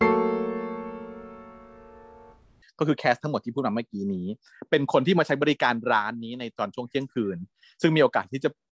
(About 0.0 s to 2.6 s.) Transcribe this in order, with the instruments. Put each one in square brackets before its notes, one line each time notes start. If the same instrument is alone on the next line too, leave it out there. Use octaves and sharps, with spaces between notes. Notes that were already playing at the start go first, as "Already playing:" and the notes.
[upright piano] F#3 A3 A#3 A4 C#6 C7